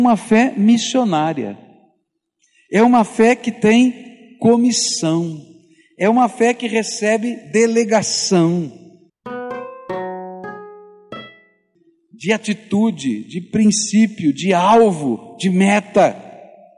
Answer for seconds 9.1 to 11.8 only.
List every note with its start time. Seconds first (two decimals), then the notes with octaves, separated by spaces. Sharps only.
9.26 B3
9.50 C5
9.89 F#3
10.44 G#4
11.12 E5